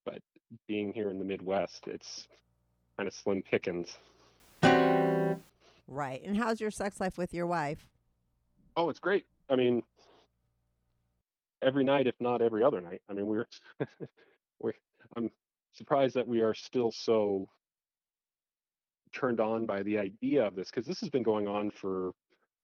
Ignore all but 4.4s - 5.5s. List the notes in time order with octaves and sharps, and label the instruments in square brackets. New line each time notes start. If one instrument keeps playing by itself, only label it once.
[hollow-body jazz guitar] E3 G3 C4 C#4 F#4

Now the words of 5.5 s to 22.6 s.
Right. And how's your sex life with your wife? oh it's great i mean every night if not every other night i mean we're we're i'm surprised that we are still so turned on by the idea of this because this has been going on for